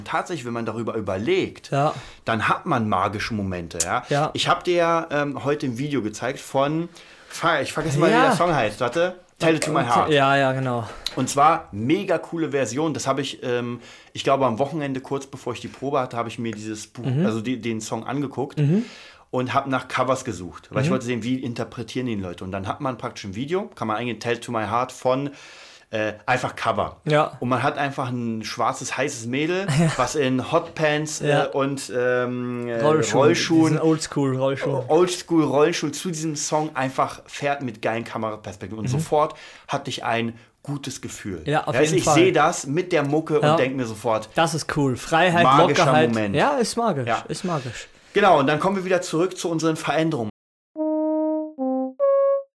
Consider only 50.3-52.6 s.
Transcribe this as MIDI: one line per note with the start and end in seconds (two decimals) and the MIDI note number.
50.78 51.50 63
51.59 51.87 60
52.00 52.37 73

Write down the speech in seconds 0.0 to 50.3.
Und tatsächlich, wenn man darüber überlegt, Ja. dann hat man magische Momente. Ja? Ja. Ich habe dir ja ähm, heute ein Video gezeigt von, ich vergesse mal, wie der Song heißt. Warte. Tell it to my heart. Ja, ja, genau. Und zwar mega coole Version. Das habe ich, ähm, ich glaube, am Wochenende, kurz bevor ich die Probe hatte, habe ich mir dieses Buch, Mhm. also die, den Song angeguckt und habe nach Covers gesucht, weil ich Mhm. wollte sehen, wie interpretieren die Leute. Und dann hat man praktisch ein Video, kann man eingehen, Tell it to my heart von äh, einfach Cover. Ja. Und man hat einfach ein schwarzes, heißes Mädel, was in Hotpants Ja. äh, und ähm, äh, Rollschuh. Rollschuhen diesen Oldschool-Rollschuh. Oldschool Rollstuhl zu diesem Song einfach fährt mit geilen Kameraperspektiven. Und sofort hatte ich ein gutes Gefühl. Mhm. Ja, auf jeden ich Fall. sehe das mit der Mucke Ja. und denke mir sofort, Das ist cool. Freiheit, Magischer Lockerheit. Moment. Ja, ist magisch. Ja. Ist magisch. genau, und dann kommen wir wieder zurück zu unseren Veränderungen.